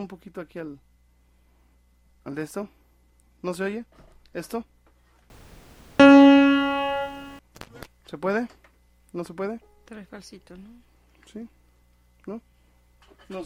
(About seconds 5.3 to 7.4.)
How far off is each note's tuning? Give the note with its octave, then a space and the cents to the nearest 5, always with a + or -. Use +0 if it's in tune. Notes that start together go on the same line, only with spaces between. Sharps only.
C#4 +5